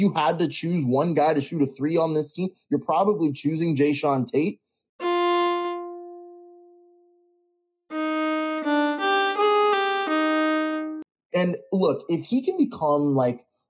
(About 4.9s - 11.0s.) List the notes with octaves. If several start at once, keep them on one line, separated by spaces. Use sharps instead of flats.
F4
D#4
D4
G4
G#4
G4
D#4